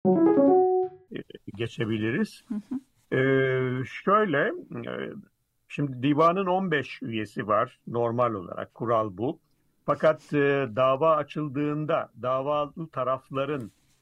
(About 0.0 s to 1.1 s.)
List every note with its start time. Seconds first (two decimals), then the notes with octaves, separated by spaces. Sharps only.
0.05 F#3
0.16 E4
0.26 G#4
0.37 C#4
0.48 F#4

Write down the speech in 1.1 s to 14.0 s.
evet. geçebiliriz. Hı hı. Ee, şöyle e, şimdi divanın 15 üyesi var normal olarak kural bu. Fakat e, dava açıldığında davalı tarafların